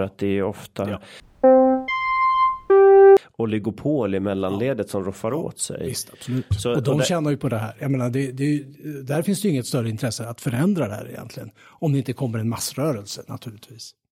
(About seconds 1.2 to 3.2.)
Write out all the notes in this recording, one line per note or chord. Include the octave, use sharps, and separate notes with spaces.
C4
C6
G4